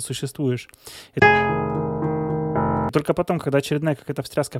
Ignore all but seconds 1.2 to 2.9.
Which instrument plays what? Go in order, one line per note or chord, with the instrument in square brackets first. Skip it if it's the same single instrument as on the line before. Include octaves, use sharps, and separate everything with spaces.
[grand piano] F1 [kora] G#4
[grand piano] D#3
D#3
D#3
D#3
F1